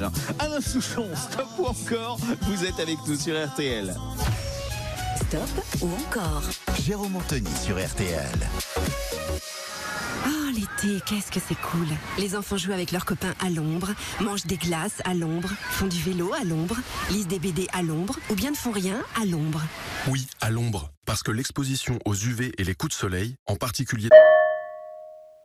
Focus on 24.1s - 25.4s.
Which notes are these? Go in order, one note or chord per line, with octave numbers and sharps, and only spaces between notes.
D#5 F5 C#6